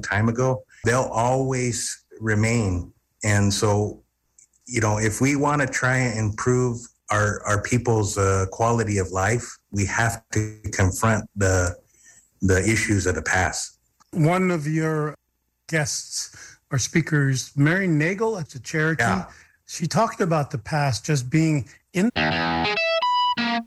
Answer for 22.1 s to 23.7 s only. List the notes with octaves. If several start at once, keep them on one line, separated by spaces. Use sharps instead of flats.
D#2
E2
G#3
E5
B5
A#3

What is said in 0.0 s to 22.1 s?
time ago, they'll always remain. And so, you know, if we want to try and improve our, our people's uh, quality of life, we have to confront the, the issues of the past. One of your guests our speakers, Mary Nagle at the Cherokee. Yeah. She talked about the past just being in